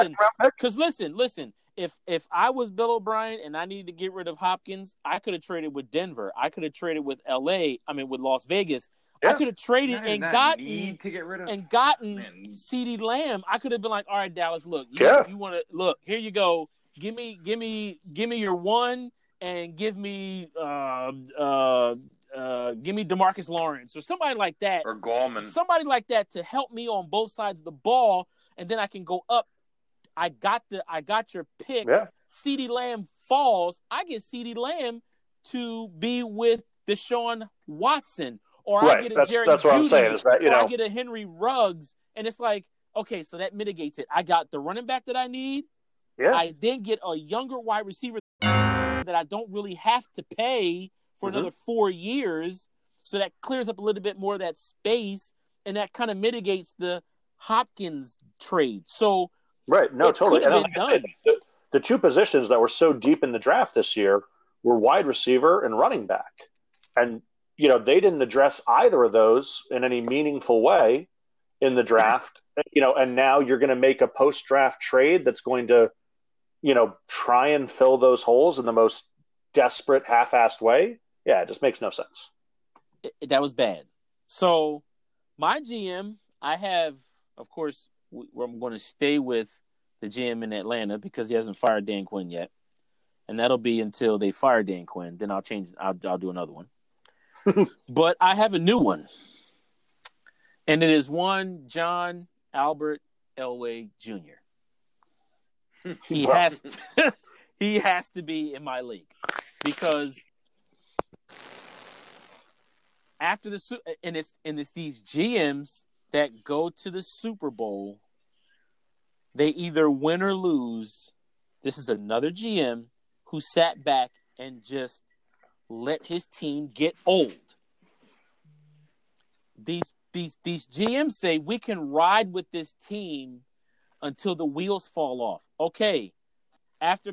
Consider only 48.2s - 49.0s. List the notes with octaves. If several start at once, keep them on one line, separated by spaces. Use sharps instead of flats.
D#2 G#2 F#3 C4 F5 F#5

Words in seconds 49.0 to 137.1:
that I don't really have to pay for Mhm. another four years. So that clears up a little bit more of that space and that kind of mitigates the Hopkins trade. So Right. No, totally. And like said, the, the two positions that were so deep in the draft this year were wide receiver and running back. And, you know, they didn't address either of those in any meaningful way in the draft. You know, and now you're going to make a post draft trade that's going to, you know, try and fill those holes in the most desperate, half assed way. Yeah, it just makes no sense. It, that was bad. So my GM, I have, of course, I'm going to stay with the GM in Atlanta because he hasn't fired Dan Quinn yet, and that'll be until they fire Dan Quinn. Then I'll change. I'll, I'll do another one. but I have a new one, and it is one John Albert Elway Jr. He has to, he has to be in my league because after the and it's and it's these GMs that go to the Super Bowl. They either win or lose. This is another GM who sat back and just let his team get old. These these these GMs say we can ride with this team until the wheels fall off. Okay, after